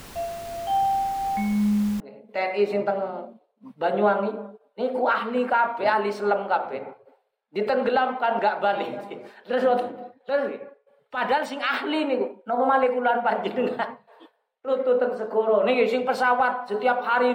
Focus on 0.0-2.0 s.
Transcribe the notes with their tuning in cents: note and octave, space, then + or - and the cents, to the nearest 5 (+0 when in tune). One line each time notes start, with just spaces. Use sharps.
F5 -45
G5 +0
G#3 +0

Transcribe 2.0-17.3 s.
TNI sing teng Banyuwangi. Ini ku ahli kabe, ahli selam kabe. Ditenggelamkan gak balik. Terus terus padahal sing ahli nih, nopo malih kulan panjenengan. Rute teng segoro. Nih sing pesawat setiap hari